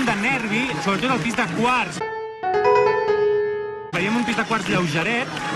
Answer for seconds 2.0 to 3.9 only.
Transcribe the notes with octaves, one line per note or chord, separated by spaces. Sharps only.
A4
F#4
G#4
B4
B4
A4
G#4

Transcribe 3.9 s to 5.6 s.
Veiem un pis de quarts lleugeret